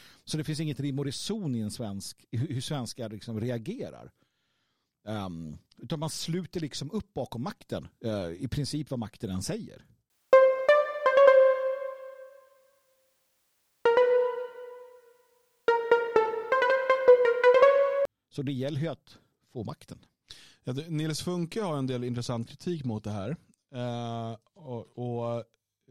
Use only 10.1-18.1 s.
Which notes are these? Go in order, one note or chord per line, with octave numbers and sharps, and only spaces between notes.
C5
D5
C5
C#5
C5
A#4
B4
A#4
A#4
A4
C5
B4
C5
C5
B4
A#4
B4
C5
C#5